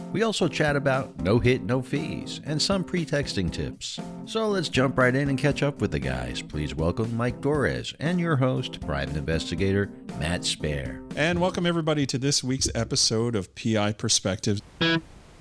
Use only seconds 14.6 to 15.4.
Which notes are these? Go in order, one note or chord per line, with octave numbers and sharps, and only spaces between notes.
E3